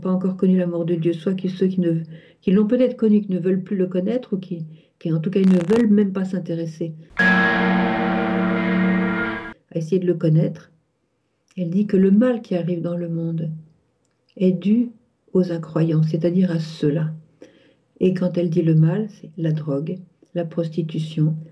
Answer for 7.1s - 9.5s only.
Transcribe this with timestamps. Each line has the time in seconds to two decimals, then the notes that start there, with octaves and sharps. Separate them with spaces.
7.19 A2 F#3 A#3 G#6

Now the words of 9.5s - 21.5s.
à essayer de le connaître, elle dit que le mal qui arrive dans le monde est dû aux incroyants, c'est-à-dire à, ceux-là. Et quand elle dit le mal, c'est la drogue, la prostitution,